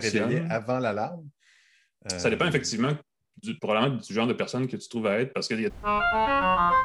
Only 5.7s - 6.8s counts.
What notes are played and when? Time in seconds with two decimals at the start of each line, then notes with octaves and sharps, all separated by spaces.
5.85 G#3
6.00 F5
6.12 A3
6.26 C#4
6.40 F#3
6.56 F3
6.70 C5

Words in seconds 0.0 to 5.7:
réveillais avant l'alarme. Ça dépend euh, effectivement du, probablement du genre de personne que tu trouves à être parce qu'il y a